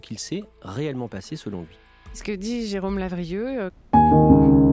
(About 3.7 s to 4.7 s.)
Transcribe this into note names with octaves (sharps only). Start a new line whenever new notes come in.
D#2 G#5
D#3
C#2
C#3